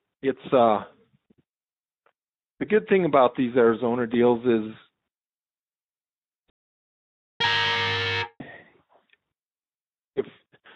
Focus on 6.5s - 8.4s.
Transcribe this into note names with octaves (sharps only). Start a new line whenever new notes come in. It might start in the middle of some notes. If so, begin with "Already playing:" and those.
A#4 G#5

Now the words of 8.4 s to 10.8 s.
if